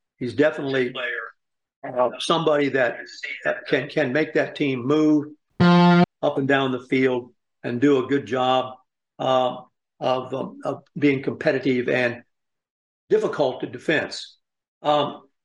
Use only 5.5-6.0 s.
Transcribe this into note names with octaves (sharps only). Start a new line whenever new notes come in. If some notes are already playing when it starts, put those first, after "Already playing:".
F3